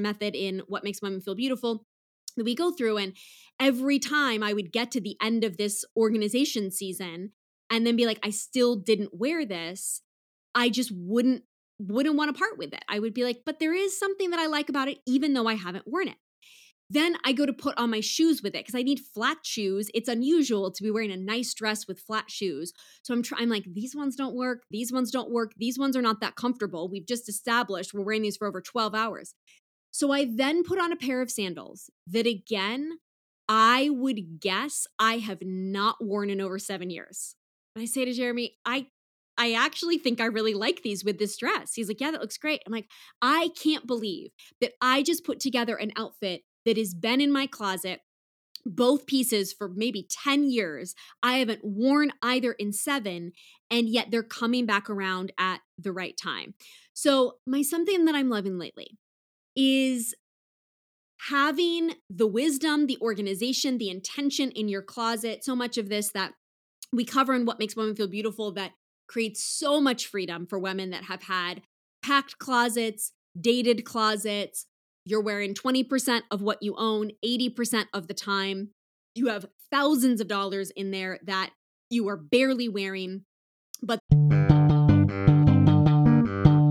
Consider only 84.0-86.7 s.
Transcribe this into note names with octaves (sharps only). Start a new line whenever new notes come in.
D3
G2
D3
D3
G2 D4
G2
D3
G2 C4
D3
D3
G2 A#3
G2
D3